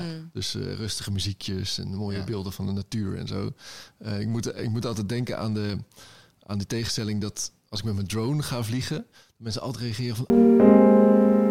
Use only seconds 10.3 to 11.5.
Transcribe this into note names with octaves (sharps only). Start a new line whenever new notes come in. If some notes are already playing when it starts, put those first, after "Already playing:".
Already playing: G3 A#3
G#3 C4